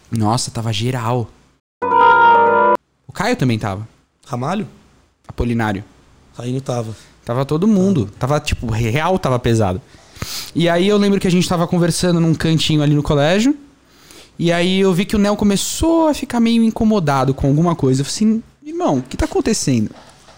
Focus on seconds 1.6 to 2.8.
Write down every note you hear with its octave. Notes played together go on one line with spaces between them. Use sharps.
F#2 B4
A#4
F#2 G#4
A#4
G#3
D5
F3 B4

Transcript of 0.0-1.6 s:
Nossa, tava geral.